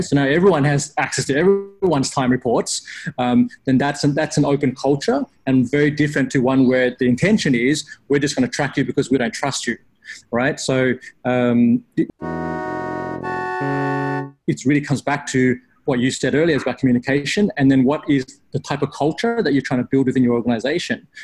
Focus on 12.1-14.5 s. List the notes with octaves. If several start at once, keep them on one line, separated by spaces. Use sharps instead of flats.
E2 D#4 F#4
F1
F#4 A5
C#3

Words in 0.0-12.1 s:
So now everyone has access to everyone's time reports. Um, then that's an, that's an open culture and very different to one where the intention is we're just going to track you because we don't trust you, right? So um, it,